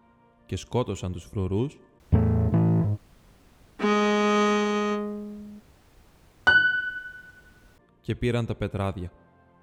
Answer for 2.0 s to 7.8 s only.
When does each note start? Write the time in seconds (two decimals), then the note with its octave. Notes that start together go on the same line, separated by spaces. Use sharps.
2.12 E2 A2 A3
2.52 A2 E3
2.84 G#2
3.80 G#3 D#5
6.47 F#6